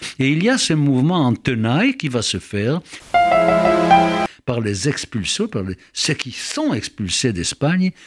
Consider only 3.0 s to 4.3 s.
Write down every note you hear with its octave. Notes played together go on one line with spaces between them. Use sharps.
F3 G#3 E4 F5
E5
E5
E5
G5